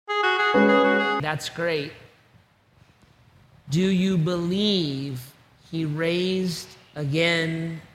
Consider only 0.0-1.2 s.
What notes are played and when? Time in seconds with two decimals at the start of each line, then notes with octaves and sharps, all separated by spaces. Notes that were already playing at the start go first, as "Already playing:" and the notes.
0.09 G#4
0.23 F#4
0.39 G#4
0.54 G#3 C#4 F#4 B4
0.69 G#4
0.84 F#4
0.99 G#4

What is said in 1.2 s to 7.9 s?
That's great. Do you believe he raised again